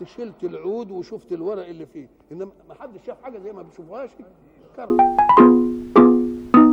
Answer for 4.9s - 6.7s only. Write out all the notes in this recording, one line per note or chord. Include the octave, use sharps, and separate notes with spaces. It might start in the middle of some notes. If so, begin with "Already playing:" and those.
Already playing: B3 F4 G#4
G5
G#5
B5
B3 F4 G#4 C6
B3 F4 G#4 D6
B3 D#4 D#6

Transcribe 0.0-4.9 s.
شلت العود وشفت الورق اللي فيه. إنما ما حدش شاف حاجة زي ما بيشوفوهاش. كار